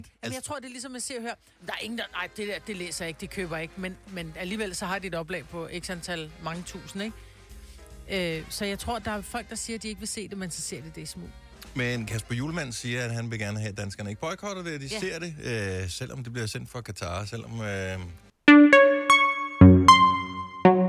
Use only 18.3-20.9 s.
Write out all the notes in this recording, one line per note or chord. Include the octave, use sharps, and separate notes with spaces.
D4
C#5
C#6
F#2
C6
F#3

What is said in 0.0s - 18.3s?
ikke? Jamen, Altså- jeg tror, det er ligesom med se og hør. Der er ingen, der... Nej, det der, det læser jeg ikke, det køber jeg ikke. Men, men alligevel så har de et oplag på x antal mange tusind, ikke? Øh, så jeg tror, der er folk, der siger, at de ikke vil se det, men så ser de det i smug. Men Kasper Julemand siger, at han vil gerne have, at danskerne ikke boykotter det, at de ja. Ser det, øh, selvom det bliver sendt fra Katar, selvom øh,